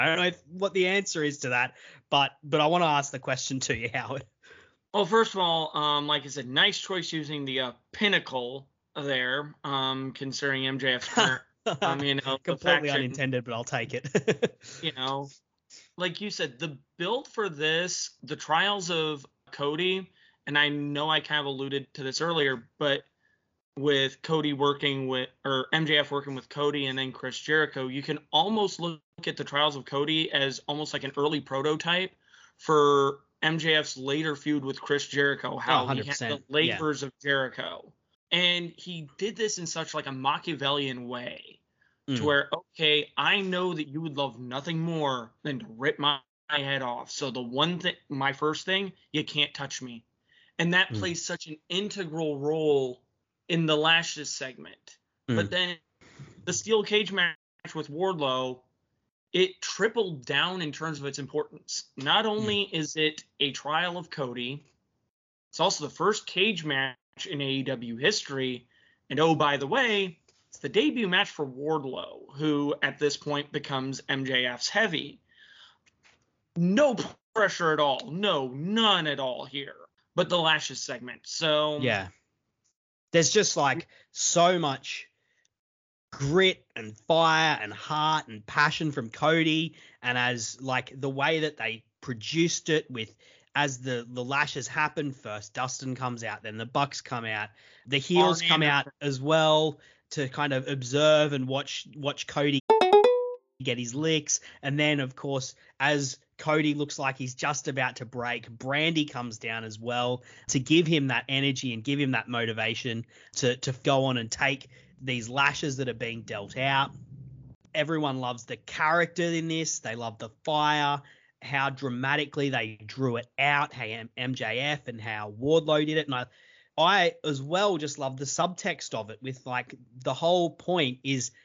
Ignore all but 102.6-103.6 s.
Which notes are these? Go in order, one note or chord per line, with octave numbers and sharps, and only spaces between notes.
A4
F#4
G#4
B4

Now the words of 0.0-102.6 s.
I don't know if, what the answer is to that, but but I want to ask the question to you, Howard. Well, first of all, um, like I said, nice choice using the uh, pinnacle there, um, considering MJF's current. um, you know, completely unintended, but I'll take it. you know, like you said, the build for this, the trials of Cody and I know I kind of alluded to this earlier, but with Cody working with or MJF working with Cody and then Chris Jericho, you can almost look at the trials of Cody as almost like an early prototype for MJF's later feud with Chris Jericho, how oh, he had the labors yeah. of Jericho. And he did this in such like a Machiavellian way mm. to where, okay, I know that you would love nothing more than to rip my head off. So the one thing, my first thing, you can't touch me and that mm. plays such an integral role in the lashes segment. Mm. But then the steel cage match with Wardlow, it tripled down in terms of its importance. Not only mm. is it a trial of Cody, it's also the first cage match in AEW history. And oh, by the way, the debut match for Wardlow, who at this point becomes MJF's heavy. No pressure at all. No, none at all here but the lashes segment. So yeah, there's just like so much grit and fire and heart and passion from Cody, and as like the way that they produced it with as the the lashes happen first dustin comes out then the bucks come out the heels Arn come out as well to kind of observe and watch watch cody